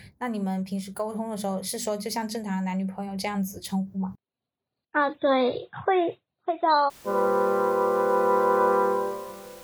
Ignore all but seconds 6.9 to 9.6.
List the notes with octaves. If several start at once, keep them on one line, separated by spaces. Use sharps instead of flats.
A#2 G3 B4 C5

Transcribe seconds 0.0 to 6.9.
那你们平时沟通的时候是说就像正常的男女朋友这样子称呼吗？啊，对，会会叫